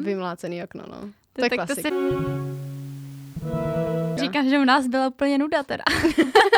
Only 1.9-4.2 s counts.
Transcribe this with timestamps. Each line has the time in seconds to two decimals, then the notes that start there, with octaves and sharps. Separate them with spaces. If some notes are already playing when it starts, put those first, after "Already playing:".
Already playing: C#4 F#4 C#5
2.11 C#3
2.19 D#3
2.27 C#3
3.36 E3
3.42 D#3 A#3 E4 B4 E5
3.53 D#3
3.60 E3
3.65 D#3
3.76 E3
3.87 E3